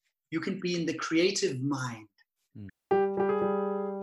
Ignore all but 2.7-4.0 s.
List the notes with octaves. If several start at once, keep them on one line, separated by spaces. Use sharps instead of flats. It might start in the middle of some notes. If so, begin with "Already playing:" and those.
G3 G4
G3 G4
G#4
G3